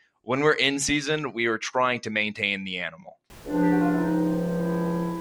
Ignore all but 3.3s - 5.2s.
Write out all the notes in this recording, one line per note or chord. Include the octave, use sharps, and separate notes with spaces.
C#2 C3 F3 D4
G4
F#4
F4
E4
D#4
E4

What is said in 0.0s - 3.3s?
When we're in season, we are trying to maintain the animal.